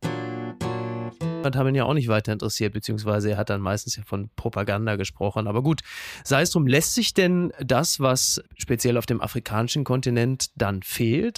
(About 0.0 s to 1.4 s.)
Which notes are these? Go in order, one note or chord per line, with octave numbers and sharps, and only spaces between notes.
A#2 F#3 A#3 D4 F#4
A#2 F#3 A#3 D4 F#4
E3 A3